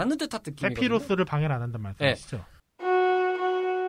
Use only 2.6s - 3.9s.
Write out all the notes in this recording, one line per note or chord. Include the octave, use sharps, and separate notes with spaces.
F#4
F#4